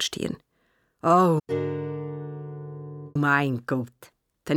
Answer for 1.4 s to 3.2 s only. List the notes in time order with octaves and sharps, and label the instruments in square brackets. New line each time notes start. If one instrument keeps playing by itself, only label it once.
[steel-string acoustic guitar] G#2 D3 D4 F#4 A#4